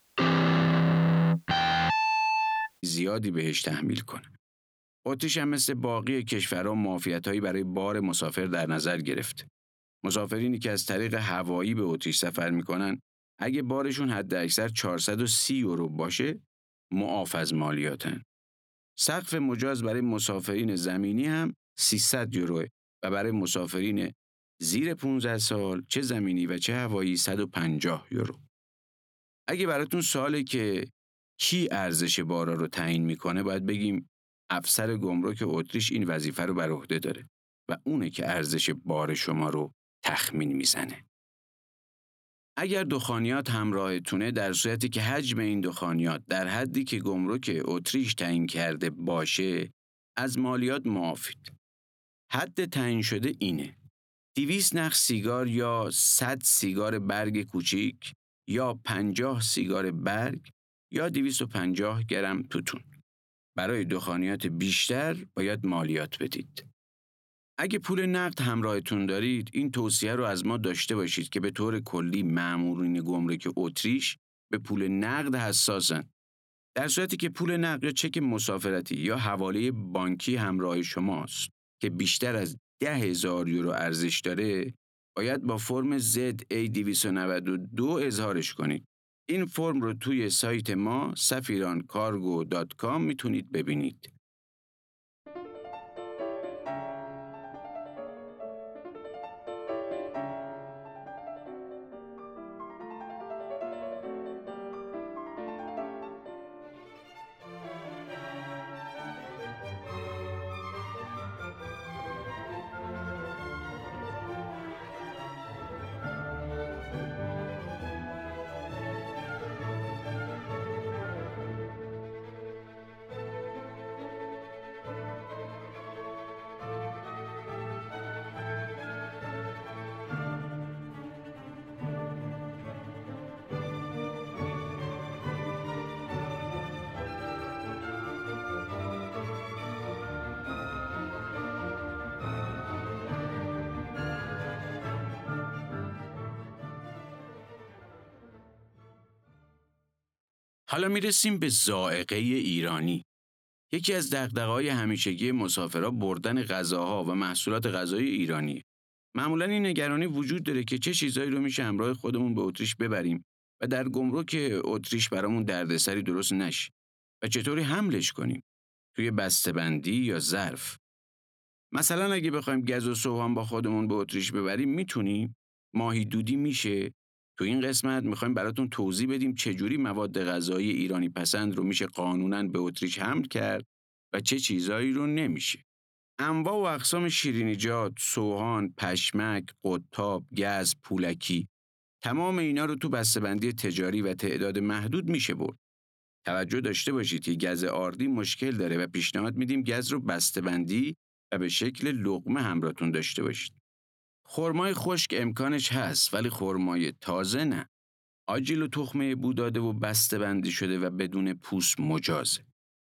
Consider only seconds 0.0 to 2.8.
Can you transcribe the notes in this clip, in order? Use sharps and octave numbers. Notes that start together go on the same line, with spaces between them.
E3 C4 G4
E2 G5
A5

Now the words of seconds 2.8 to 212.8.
زیادی بهش تحمیل کنه. اتریش هم مثل باقی کشورها معافیتهایی برای بار مسافر در نظر گرفت. مسافرینی که از طریق هوایی به اتریش سفر می‌کنن اگه بارشون حد اکثر 430 یورو باشه معاف از مالیاتن. سقف مجاز برای مسافرین زمینی هم 300 یورو و برای مسافرین زیر 15 سال چه زمینی و چه هوایی 150 یورو. اگه براتون سواله که کی ارزش بارا رو تعیین می‌کنه باید بگیم افسر گمرک اتریش این وظیفه رو بر عهده داره و اونه که ارزش بار شما رو تخمین می‌زنه. اگر دخانیات همراهتونه در صورتی که حجم این دخانیات در حدی که گمرک اتریش تعیین کرده باشه از مالیات معافید. حد تعیین شده اینه. 200 نخ سیگار یا 100 سیگار برگ کوچیک یا 50 سیگار برگ یا 250 گرم توتون. برای دخانیات بیشتر باید مالیات بدید. اگه پول نقد همراهتون دارید این توصیه رو از ما داشته باشید که به طور کلی مامورین گمرک اتریش به پول نقد حساسن. در صورتی که پول نقد یا چک مسافرتی یا حواله بانکی همراه شماست که بیشتر از ده هزار یورو ارزش داره باید با فرم ZA292 اظهارش کنید. این فرم رو توی سایت ما safirancargo.com می‌تونید ببینید. حالا می‌رسیم به زائقه ایرانی. یکی از دقدقهای همیشگی مسافرها بردن غذاها و محصولات غذایی ایرانی. معمولا این نگرانی وجود داره که چه چیزایی رو میشه همراه خودمون به اتریش ببریم و در گمرک اتریش برامون دردسری درست نشه و چطوری حملش کنیم توی بسته‌بندی یا ظرف. مثلا اگه بخوایم گز و سوهان با خودمون به اتریش ببریم می‌تونیم ماهی دودی میشه تو این قسمت می‌خوایم براتون توضیح بدیم چجوری مواد غذایی ایرانی پسند رو میشه قانونا به اتریش حمل کرد و چه چیزایی رو نمیشه. انواع و اقسام شیرینیجات، سوهان، پشمک، قطاب، گز، پولکی تمام اینا رو تو بسته‌بندی تجاری و تعداد محدود میشه برد. توجه داشته باشید که گز آردی مشکل داره و پیشنهاد میدیم گز رو بسته‌بندی و به شکل لقمه همراهتون داشته باشید. خرمای خشک امکانش هست ولی خرمای تازه نه. آجیل و تخمه بوداده و بسته بندی شده و بدون پوست مجازه.